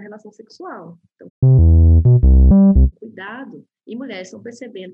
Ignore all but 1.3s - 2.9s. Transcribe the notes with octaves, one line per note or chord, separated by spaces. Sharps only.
C3
E2
B2
C2
G3
C2